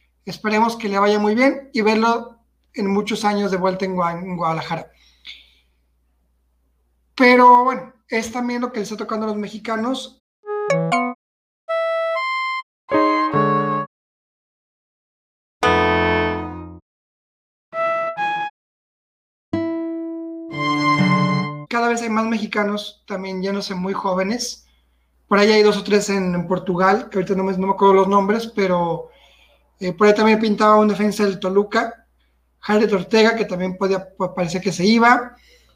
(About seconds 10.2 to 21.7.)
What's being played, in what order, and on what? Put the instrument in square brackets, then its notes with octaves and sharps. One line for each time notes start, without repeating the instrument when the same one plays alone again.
[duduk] G#4
[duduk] E3 [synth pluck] C#5
[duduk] B3 [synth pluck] F5 C6 C#7
[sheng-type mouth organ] E5
C6
[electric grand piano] D#4 G#4 C#5 [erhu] C6
[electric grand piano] D3 G#3 [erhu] C#5
[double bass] F2 D#4 [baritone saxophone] A3 [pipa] B3
[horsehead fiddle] E5
G#5
[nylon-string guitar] E4
[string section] D3 C6
[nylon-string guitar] C#3 F#3 D#5